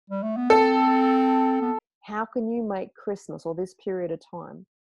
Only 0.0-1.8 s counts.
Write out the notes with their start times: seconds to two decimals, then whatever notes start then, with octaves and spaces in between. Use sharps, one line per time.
0.10 G3
0.23 A3
0.37 B3
0.50 C4 A4
1.62 B3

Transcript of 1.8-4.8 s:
how can you make christmas or this period of time